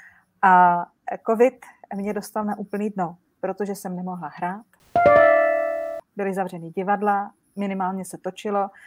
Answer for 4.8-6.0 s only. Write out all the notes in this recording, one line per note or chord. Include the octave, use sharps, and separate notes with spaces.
F5
D5
E5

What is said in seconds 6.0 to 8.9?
byly zavřený divadla, minimálně se točilo.